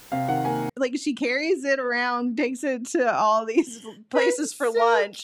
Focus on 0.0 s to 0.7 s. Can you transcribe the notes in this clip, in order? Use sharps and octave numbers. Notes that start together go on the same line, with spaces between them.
C3 F5
D#3 F#5
A#3 G#5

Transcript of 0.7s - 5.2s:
Like she carries it around, takes it to all these places for so lunch.